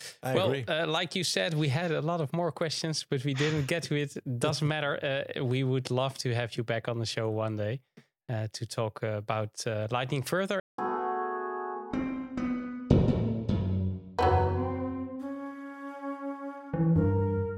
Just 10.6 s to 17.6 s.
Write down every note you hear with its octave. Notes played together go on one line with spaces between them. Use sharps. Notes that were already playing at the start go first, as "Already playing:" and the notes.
A3 B3 F#4 G#4
C4
B3
G#2
A2
F#2
F#1 E2 F#3 A3 B3
C4
C#4
E3
G2 A#4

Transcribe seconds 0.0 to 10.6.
I well, agree. uh, like you said, we had a lot of more questions, but we didn't get to it. Doesn't matter. Uh, we would love to have you back on the show one day uh, to talk uh, about uh, Lightning further.